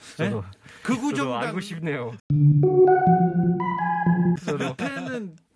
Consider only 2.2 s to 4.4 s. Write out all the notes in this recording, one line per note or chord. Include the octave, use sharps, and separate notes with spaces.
D3
F#4
F#5
F3
B5
G#5
F3